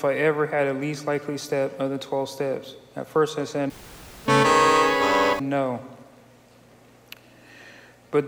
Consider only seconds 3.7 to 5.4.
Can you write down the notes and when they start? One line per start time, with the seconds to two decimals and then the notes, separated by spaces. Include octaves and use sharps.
4.28 C#3 A3 B3 C#4
4.44 D#3 C#4 G#4 B4
5.00 G2